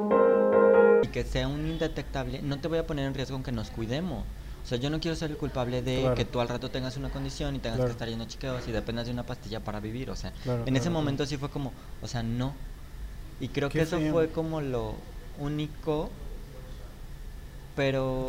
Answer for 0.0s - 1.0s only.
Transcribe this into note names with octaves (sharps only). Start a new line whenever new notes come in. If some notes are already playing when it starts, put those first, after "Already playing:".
Already playing: G#3
C4 A#4 C5
G#3
G#3 A#4 C5
G#3 G#4 A#4